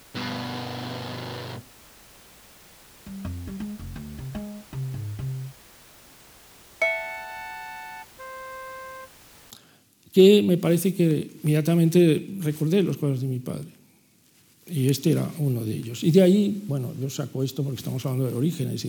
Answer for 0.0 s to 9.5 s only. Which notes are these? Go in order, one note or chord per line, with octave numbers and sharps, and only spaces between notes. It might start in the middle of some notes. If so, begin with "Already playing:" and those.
G2 B2
G3
F2
G3
G#3
F1
D2
C3
G#3
C3
G#2
C3
E5 F#5 A5 C#7
C5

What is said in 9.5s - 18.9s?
que me parece que inmediatamente recordé los cuadros de mi padre. Y este era uno de ellos. Y de ahí, bueno, yo saco esto porque estamos hablando de orígenes y